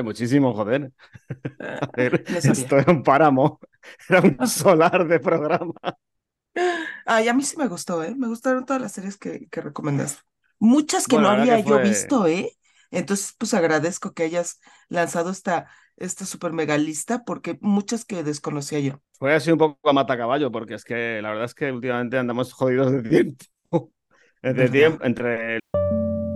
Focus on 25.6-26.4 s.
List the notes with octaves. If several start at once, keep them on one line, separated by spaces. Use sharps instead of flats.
F#2 D5
A3
F#2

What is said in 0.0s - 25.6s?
muchísimo, joder. Ah, A ver, esto era un páramo, era un solar de programa. Ay, a mí sí me gustó, ¿eh? Me gustaron todas las series que, que recomendaste. Muchas que Bueno, no había que yo visto, ¿eh? Entonces, pues agradezco que hayas lanzado esta, esta super mega lista porque muchas que desconocía yo. Fue así un poco a matacaballo, porque es que la verdad es que últimamente andamos jodidos de tiempo. Entre,